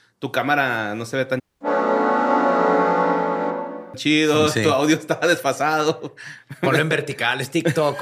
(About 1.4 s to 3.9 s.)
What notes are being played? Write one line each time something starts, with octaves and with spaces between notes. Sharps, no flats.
F3 F#3 A3 B3 C#4 D4